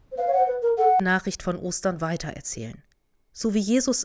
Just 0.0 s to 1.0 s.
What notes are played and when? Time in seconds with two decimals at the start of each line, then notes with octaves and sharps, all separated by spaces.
0.12 C5
0.17 B4 F5
0.27 C#5
0.33 F#5
0.38 C5
0.47 B4
0.62 A#4
0.78 A4 F#5